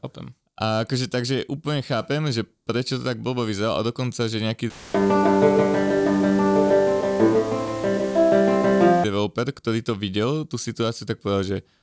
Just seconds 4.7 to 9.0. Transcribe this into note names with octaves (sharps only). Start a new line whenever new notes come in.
G2
D4
G2
D3
D3
G3
G3
G2
G3
D4
D3
G3
C4
G3
A2
A2
C4
C4
G3
G3
E4
G3
C4
G3
F3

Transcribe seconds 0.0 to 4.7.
Chápem. A akože takže úplne chápem, že prečo to tak blbo vyzeralo a dokonca, že nejaký